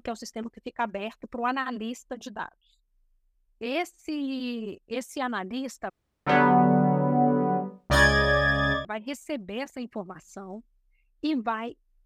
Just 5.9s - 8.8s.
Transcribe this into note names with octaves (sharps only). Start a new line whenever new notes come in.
D3 F#3 G3 B3
C#2 C#3 D5 D#5 G#6 A6